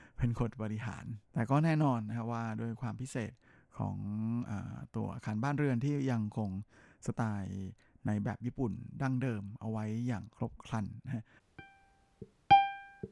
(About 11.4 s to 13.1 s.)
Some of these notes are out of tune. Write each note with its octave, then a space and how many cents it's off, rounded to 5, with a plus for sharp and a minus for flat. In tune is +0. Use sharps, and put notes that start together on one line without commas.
G5 +5
G5 +20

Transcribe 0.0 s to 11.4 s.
เป็นคนบริหารแต่ก็แน่นอนนะว่าด้วยความพิเศษของอตัวอาคารบ้านเรือนที่ยังคงสไตล์ในแบบญี่ปุ่นดั้งเดิมเอาไว้อย่างครบครันนะ